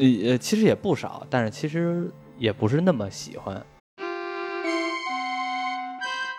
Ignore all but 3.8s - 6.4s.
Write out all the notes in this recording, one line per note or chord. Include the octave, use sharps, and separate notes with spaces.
F4 G4
E4 C6 C#7
C4 F#5
C5 B5 G6